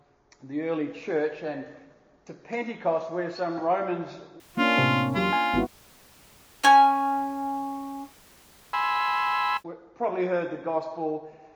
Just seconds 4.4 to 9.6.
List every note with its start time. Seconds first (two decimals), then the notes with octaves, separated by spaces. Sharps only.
4.57 A#3 C#4 D4 F4
4.77 A2 C3 C4
5.15 E2 F#3 F4 G4
5.33 G#5
5.53 G#1 B3 E4 F#4
6.64 C#4 G#5
8.73 G#5 B5 C6 E6